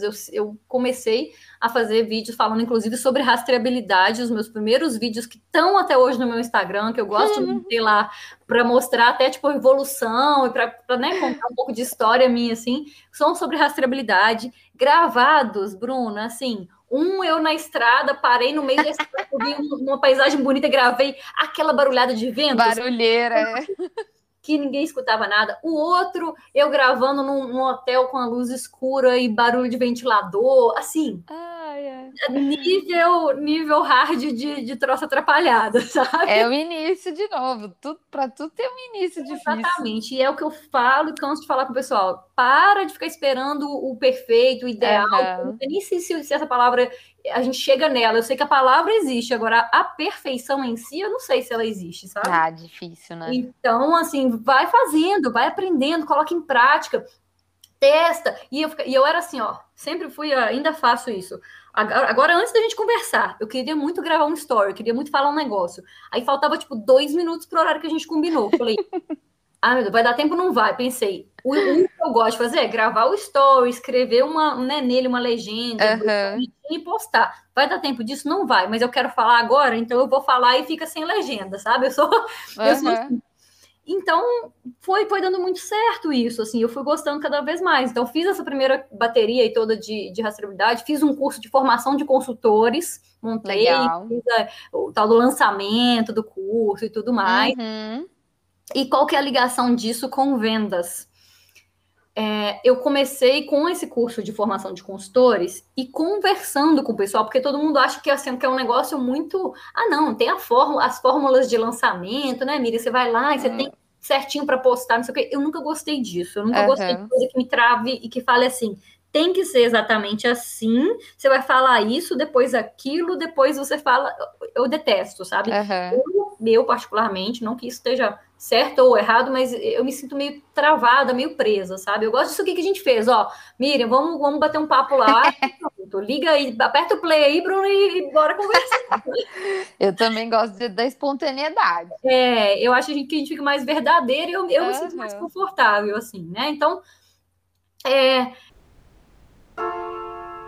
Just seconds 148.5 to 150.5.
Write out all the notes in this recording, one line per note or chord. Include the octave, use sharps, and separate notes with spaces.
F4 A4 C#5 F5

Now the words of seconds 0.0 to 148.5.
Eu, eu comecei a fazer vídeos falando, inclusive, sobre rastreabilidade. Os meus primeiros vídeos que estão até hoje no meu Instagram, que eu gosto de ter lá para mostrar até, tipo, evolução e para né, contar um pouco de história minha, assim, são sobre rastreabilidade. Gravados, Bruna, assim, um eu na estrada, parei no meio da estrada, vi uma paisagem bonita, gravei aquela barulhada de vento. Barulheira, é que ninguém escutava nada. O outro, eu gravando num, num, hotel com a luz escura e barulho de ventilador, assim. É. Nível, nível hard de, de troça atrapalhada, sabe? É o início de novo. Tudo, para tudo ter um início difícil. Exatamente. E é o que eu falo e canso de falar com o pessoal. Para de ficar esperando o perfeito, o ideal. Uhum. nem sei se, se essa palavra a gente chega nela. Eu sei que a palavra existe, agora a perfeição em si, eu não sei se ela existe, sabe? Ah, difícil, né? Então, assim, vai fazendo, vai aprendendo, coloca em prática, testa. E eu, e eu era assim, ó, sempre fui, ainda faço isso. Agora, agora, antes da gente conversar, eu queria muito gravar um story, queria muito falar um negócio. Aí faltava, tipo, dois minutos pro horário que a gente combinou. Falei, ah, meu Deus, vai dar tempo? Não vai. Pensei, o, o que eu gosto de fazer é gravar o story, escrever uma, né, nele uma legenda uhum. e postar. Vai dar tempo disso? Não vai, mas eu quero falar agora, então eu vou falar e fica sem legenda, sabe? Eu sou, uhum. eu sou assim. Então, foi, foi dando muito certo isso, assim, eu fui gostando cada vez mais. Então, fiz essa primeira bateria aí toda de, de rastreabilidade, fiz um curso de formação de consultores, montei, fiz a, o tal do lançamento do curso e tudo mais. Uhum. E qual que é a ligação disso com vendas? É, eu comecei com esse curso de formação de consultores e conversando com o pessoal, porque todo mundo acha que, assim, que é um negócio muito. Ah, não, tem a fórmula, as fórmulas de lançamento, né, Miriam? Você vai lá e você uhum. tem certinho para postar, não sei o quê. Eu nunca gostei disso. Eu nunca uhum. gostei de coisa que me trave e que fale assim. Tem que ser exatamente assim. Você vai falar isso, depois aquilo, depois você fala. Eu detesto, sabe? Uhum. Eu, eu, particularmente, não que isso esteja certo ou errado, mas eu me sinto meio travada, meio presa, sabe? Eu gosto disso aqui que a gente fez, ó. Miriam, vamos, vamos bater um papo lá. Liga aí, aperta o play aí, Bruno, e bora conversar. eu também gosto de, da espontaneidade. É, eu acho que a gente fica mais verdadeiro e eu, eu uhum. me sinto mais confortável, assim, né? Então, é,